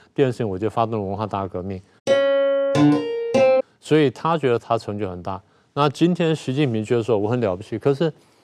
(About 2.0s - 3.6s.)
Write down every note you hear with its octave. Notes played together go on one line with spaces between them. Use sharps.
C#4
D3
A#4
C4